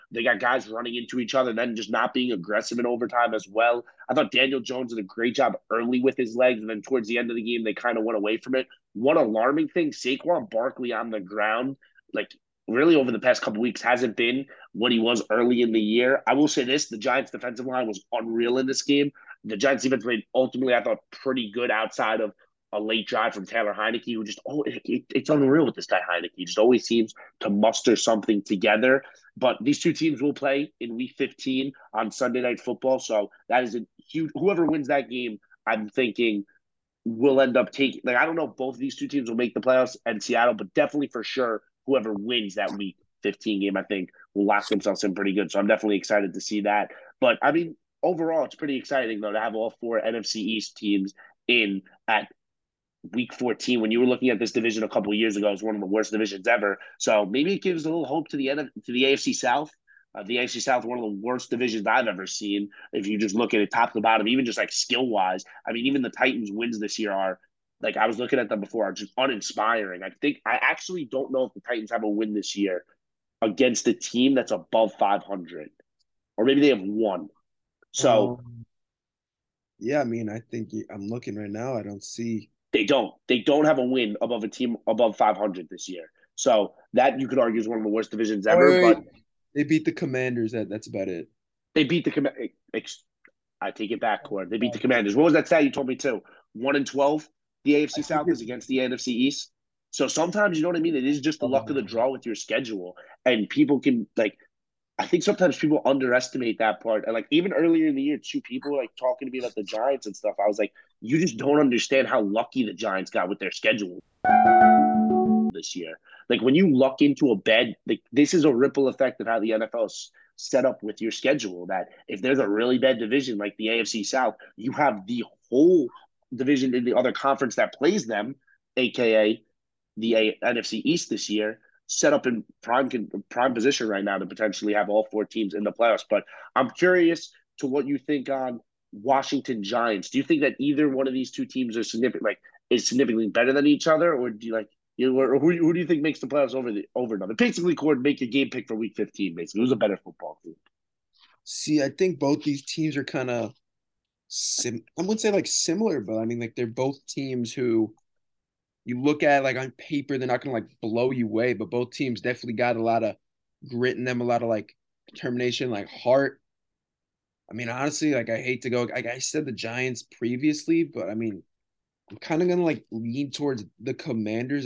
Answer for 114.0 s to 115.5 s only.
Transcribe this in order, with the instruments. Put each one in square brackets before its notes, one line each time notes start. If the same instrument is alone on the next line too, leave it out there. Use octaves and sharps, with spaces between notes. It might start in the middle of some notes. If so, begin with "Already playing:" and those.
[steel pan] F#5
A3 F5 G5
F4 E5 F#5
A3 E5 F#5
D4
A3
F#4
A3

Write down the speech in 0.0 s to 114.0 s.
They got guys running into each other, and then just not being aggressive in overtime as well. I thought Daniel Jones did a great job early with his legs, and then towards the end of the game, they kind of went away from it. One alarming thing: Saquon Barkley on the ground, like really over the past couple weeks, hasn't been what he was early in the year. I will say this: the Giants' defensive line was unreal in this game. The Giants defense played ultimately, I thought, pretty good outside of a late drive from Taylor Heinicke, who just oh, it, it, it's unreal with this guy Heinicke. He just always seems to muster something together. But these two teams will play in Week 15 on Sunday Night Football, so that is a huge. Whoever wins that game, I'm thinking will end up taking. Like I don't know, if both of these two teams will make the playoffs and Seattle, but definitely for sure, whoever wins that Week 15 game, I think will lock themselves in pretty good. So I'm definitely excited to see that. But I mean, overall, it's pretty exciting though to have all four NFC East teams in at week 14 when you were looking at this division a couple years ago it was one of the worst divisions ever so maybe it gives a little hope to the end to the afc south uh, the AFC South, one of the worst divisions I've ever seen. If you just look at it top to bottom, even just like skill wise, I mean, even the Titans' wins this year are like I was looking at them before, are just uninspiring. I think I actually don't know if the Titans have a win this year against a team that's above 500, or maybe they have one. So, um, yeah, I mean, I think I'm looking right now. I don't see they don't. They don't have a win above a team above 500 this year. So that you could argue is one of the worst divisions ever. Wait, but they beat the Commanders. That that's about it. They beat the Commanders. I take it back, Cord. They beat the Commanders. What was that stat you told me too? One and twelve. The AFC South is against the NFC East. So sometimes you know what I mean. It is just the luck of the draw with your schedule, and people can like I think sometimes people underestimate that part. And like even earlier in the year, two people like talking to me about the Giants and stuff. I was like, you just don't understand how lucky the Giants got with their schedule